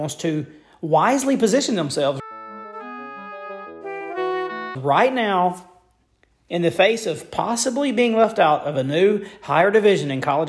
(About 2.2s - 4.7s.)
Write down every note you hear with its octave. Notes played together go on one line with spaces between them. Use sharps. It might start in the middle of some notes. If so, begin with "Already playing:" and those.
Already playing: A4
A2
G#3
G#3
A4
B3 G#4
C#3
G3
G3
G3
E2
E3 G4
E3
F4
E3 F#4
E3
A3 F#4